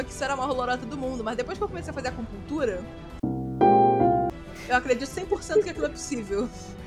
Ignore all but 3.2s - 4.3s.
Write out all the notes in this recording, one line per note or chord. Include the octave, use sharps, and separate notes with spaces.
C2
A#2 G#3 C4 G4 G5
C2 F4 F5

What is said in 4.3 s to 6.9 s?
eu acredito 100% que aquilo é possível.